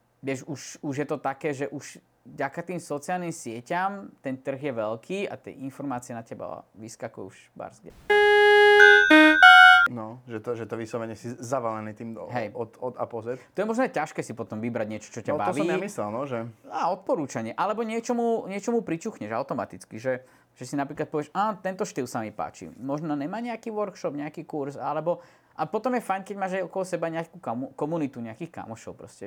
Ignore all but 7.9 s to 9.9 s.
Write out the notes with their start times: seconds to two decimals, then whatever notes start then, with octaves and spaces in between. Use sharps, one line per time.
8.10 G#4
8.80 F#6 G6
9.10 D#4
9.43 F#5 F6